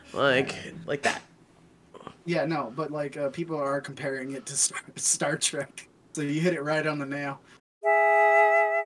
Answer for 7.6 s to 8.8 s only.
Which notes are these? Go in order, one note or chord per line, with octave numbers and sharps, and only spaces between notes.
G#4 E5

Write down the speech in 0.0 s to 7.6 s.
like like that. Yeah, no, but like uh, people are comparing it to Star, Star Trek, so you hit it right on the nail.